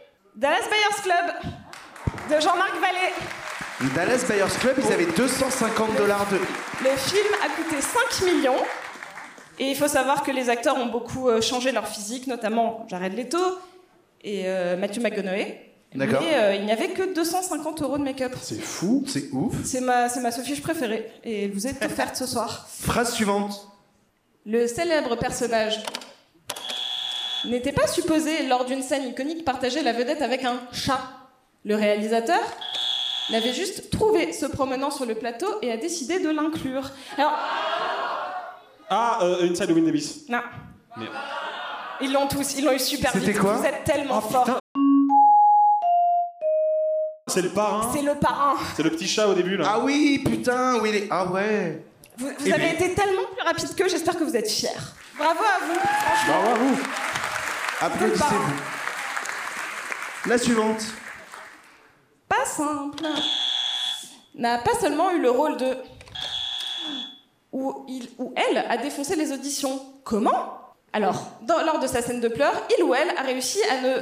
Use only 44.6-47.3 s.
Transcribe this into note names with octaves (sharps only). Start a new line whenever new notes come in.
C#4
G#5
F5
D#5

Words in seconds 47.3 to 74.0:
c'est le parrain. C'est le parrain. C'est le petit chat au début là. Ah oui, putain, oui, les- ah ouais. Vous, vous Eh avez ben. été tellement plus rapide qu'eux, j'espère que vous êtes fiers. Bravo à vous, franchement. Bravo à vous. Applaudissez-vous. La suivante. Pas simple. N'a pas seulement eu le rôle de. Où, il, ou elle a défoncé les auditions. Comment? Alors, dans- lors de sa scène de pleurs, il ou elle a réussi à ne